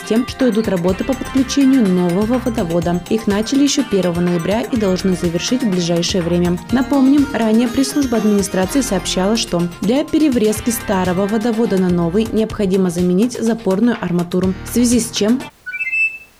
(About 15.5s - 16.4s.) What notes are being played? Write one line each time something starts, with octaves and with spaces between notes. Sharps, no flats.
F#6
D7
E7
C7
E7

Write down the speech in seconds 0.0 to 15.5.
тем, что идут работы по подключению нового водовода. Их начали еще 1 ноября и должны завершить в ближайшее время. Напомним, ранее пресс-служба администрации сообщала, что для переврезки старого водовода на новый необходимо заменить запорную арматуру, в связи с чем